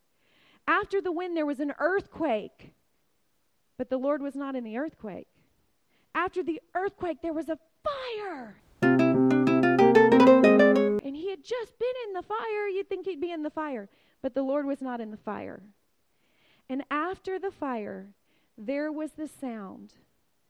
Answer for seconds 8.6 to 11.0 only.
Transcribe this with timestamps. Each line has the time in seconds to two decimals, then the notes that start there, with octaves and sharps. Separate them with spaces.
8.82 C3 F4
8.99 E4
9.14 C3
9.30 D4
9.47 C3 E4
9.63 F4
9.79 A#3 G4
9.95 A4
10.12 C4 A#4
10.20 B4
10.27 C5
10.43 G#3 D#5
10.59 D5
10.76 C#5